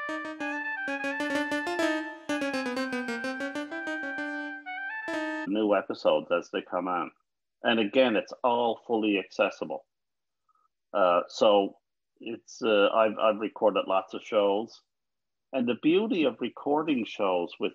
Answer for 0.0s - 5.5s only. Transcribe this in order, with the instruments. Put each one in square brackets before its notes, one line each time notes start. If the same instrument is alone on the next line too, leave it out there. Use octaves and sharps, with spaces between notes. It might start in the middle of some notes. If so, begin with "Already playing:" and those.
Already playing: [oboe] D5
[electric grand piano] D#4
D#4
[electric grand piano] D4 [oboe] G#5
[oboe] A5
A5
G5
[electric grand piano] C#4 [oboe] G#5
[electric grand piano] C#4 [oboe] G#5
[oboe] A5
[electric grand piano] D4
[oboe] A5
[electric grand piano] C#4
D4
D4
F4
E4
D#4
[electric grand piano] D4 [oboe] G#5
[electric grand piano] C#4
C4
B3
[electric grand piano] C4 [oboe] G5
[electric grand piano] B3
A#3
C4
C#4
D4
[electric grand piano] E4 [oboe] G5
[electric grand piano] D#4
C#4
D4
[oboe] F#5
G5
A5
A5
[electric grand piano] E4
D#4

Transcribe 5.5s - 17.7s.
new episodes as they come on. And again, it's all fully accessible. Uh, so it's uh, I've I've recorded lots of shows, and the beauty of recording shows with